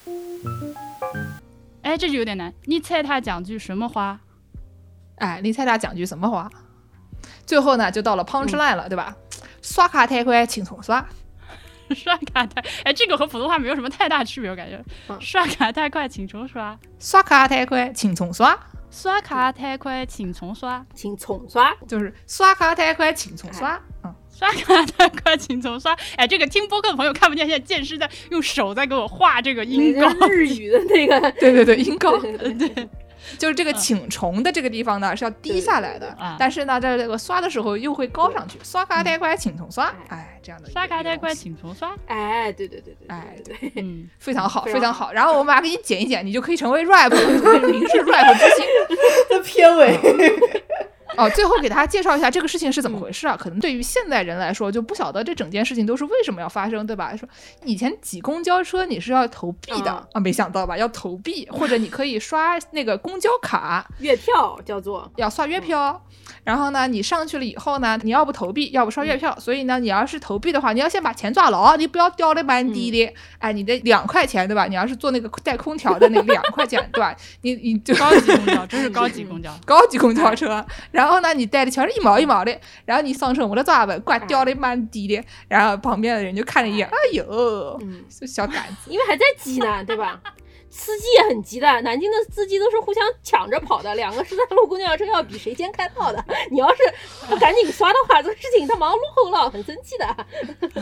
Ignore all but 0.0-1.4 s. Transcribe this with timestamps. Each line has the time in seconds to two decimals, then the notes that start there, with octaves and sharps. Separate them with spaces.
0.07 F4
0.43 F#2 A#2 E6
0.61 D4
0.76 G#5
1.02 C5 F#5 G#5 D6
1.14 F#2 D3 G#3 G6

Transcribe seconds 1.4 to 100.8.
哎，这就有点难。你猜他讲句什么话？哎，你猜他讲句什么话？最后呢，就到了 punch line 了，对吧？刷卡太快，请重刷。刷卡太……哎，这个和普通话没有什么太大区别，我感觉。刷卡太快，请重刷。刷卡太快，请重刷。刷卡太快，请重刷。轻松刷，就是刷卡太快，请重刷。嗯。刷卡太快，请从刷。哎，这个听播客的朋友看不见，现在剑师在用手在给我画这个音高，日语的那个， 对对对，音高，对，就是这个请重的这个地方呢是要低下来的，但是呢，在这个刷的时候又会高上去。刷卡带快，请重刷。哎，这样的。刷卡带快，请重刷。哎，对对对对，哎对，嗯，非常好，非常好。然后我们把它给你剪一剪，你就可以成为 rap，明日 rap 之星 的片尾。哦，最后给大家介绍一下这个事情是怎么回事啊？可能对于现代人来说就不晓得这整件事情都是为什么要发生，对吧？说以前挤公交车你是要投币的啊，没想到吧？要投币，或者你可以刷那个公交卡 月票，叫做要刷月票。然后呢，你上去了以后呢，你要不投币，要不刷月票。所以呢，你要是投币的话，你要先把钱抓牢，你不要掉的满地的。哎，你的两块钱，对吧？你要是坐那个带空调的那两块钱，对吧？你你就高级公交，真是高级公交， 高级公交车。然后呢，你带的全是一毛一毛的。然后你上车，我的抓稳，挂掉的满地的。然后旁边的人就看了一眼，哎呦，小胆子，因为还在挤呢，对吧？司机也很急的，南京的司机都是互相抢着跑的，两个十三路公交车要比谁先开炮的。你要是不赶紧刷的话，这个事情他忙落后了，很生气的。